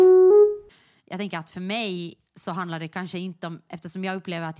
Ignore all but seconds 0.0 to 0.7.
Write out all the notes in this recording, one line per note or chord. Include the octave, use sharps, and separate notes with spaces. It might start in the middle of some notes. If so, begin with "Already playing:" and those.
Already playing: F#4
G#4